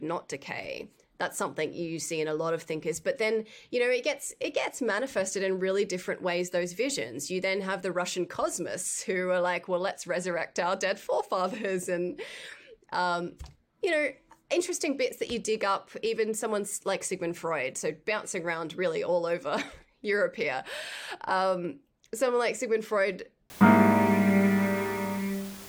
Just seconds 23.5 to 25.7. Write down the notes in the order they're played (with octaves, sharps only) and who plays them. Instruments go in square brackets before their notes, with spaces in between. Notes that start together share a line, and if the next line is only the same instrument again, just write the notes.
[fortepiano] G#2 A#3 E4 [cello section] G3